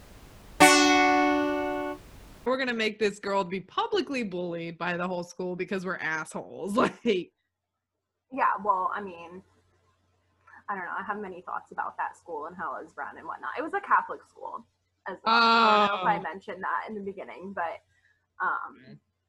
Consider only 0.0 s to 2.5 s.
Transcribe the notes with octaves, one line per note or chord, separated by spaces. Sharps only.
D4 F#4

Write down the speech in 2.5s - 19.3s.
we're gonna make this girl be publicly bullied by the whole school because we're assholes. Like, yeah, well, I mean, I don't know. I have many thoughts about that school and how it was run and whatnot. It was a Catholic school as well. I don't know if I Oh. mentioned that in the beginning, but um,